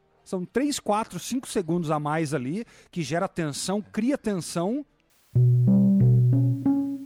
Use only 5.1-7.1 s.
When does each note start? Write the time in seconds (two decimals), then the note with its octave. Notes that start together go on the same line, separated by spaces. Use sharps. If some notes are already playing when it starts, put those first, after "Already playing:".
5.35 B2
5.67 G3
6.00 B2
6.33 C#4
6.66 C#4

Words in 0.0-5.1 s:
São 3, 4, 5 segundos a mais ali que gera tensão, cria tensão,